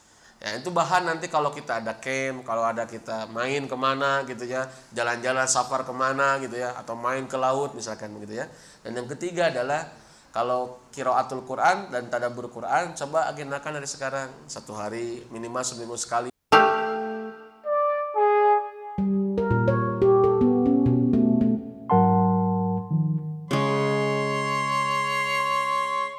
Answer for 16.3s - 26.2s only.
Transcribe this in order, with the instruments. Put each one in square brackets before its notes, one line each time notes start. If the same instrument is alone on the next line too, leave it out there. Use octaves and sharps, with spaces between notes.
[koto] A3 G4 F5
[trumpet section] D5
G#4
[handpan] G3
A#4
A#2
C#5
G4
A4
B3
C#4
B2
A3
A3
[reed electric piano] G#2 F#3 A#4 F#5 A5 C6
D#3 F3
[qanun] C#3 G#3 [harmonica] C#5 C6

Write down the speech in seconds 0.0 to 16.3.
Ya itu bahan nanti kalau kita ada camp, kalau ada kita main ke mana gitu ya, jalan-jalan safar ke mana gitu ya, atau main ke laut misalkan begitu ya. Dan yang ketiga adalah kalau kiraatul Quran dan tadabur Quran coba agendakan dari sekarang satu hari minimal seminggu sekali